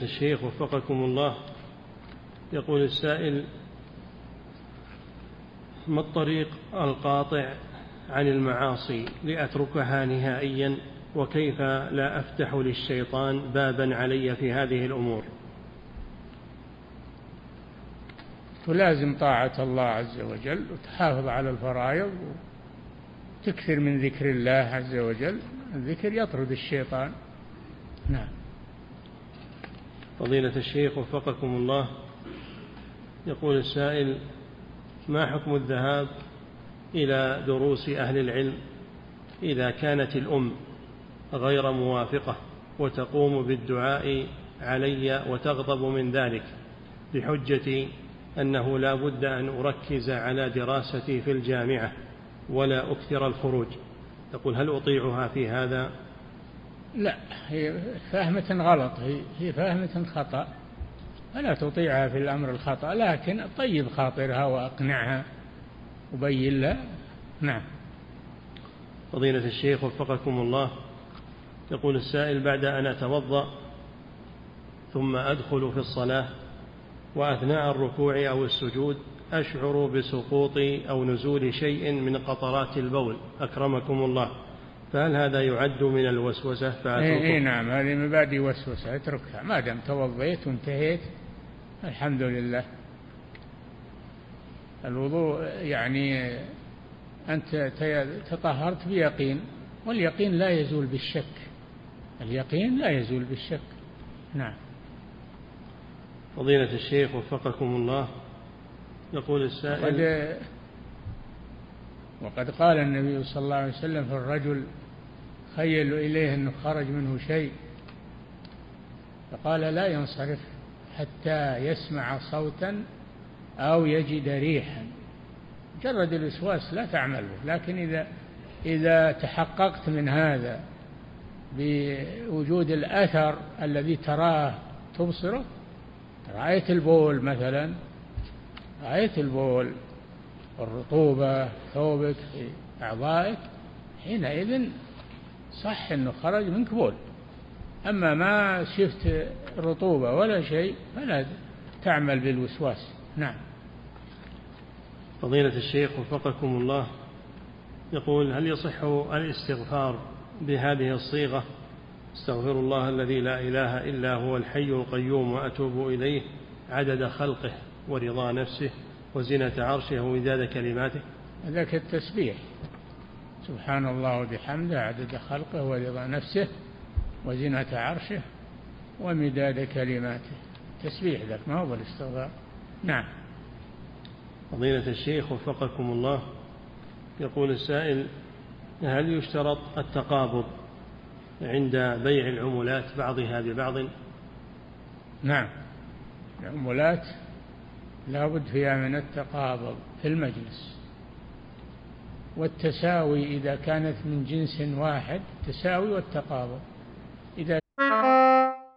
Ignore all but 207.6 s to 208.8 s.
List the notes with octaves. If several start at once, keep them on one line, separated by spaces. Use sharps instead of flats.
C#4
A3
C4